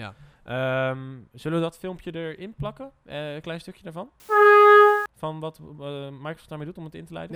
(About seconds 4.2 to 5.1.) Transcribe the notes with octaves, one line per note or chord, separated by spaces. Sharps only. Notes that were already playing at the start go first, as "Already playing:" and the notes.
G#4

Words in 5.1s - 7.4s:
Van wat eh, Microsoft daarmee doet om het in te leiden?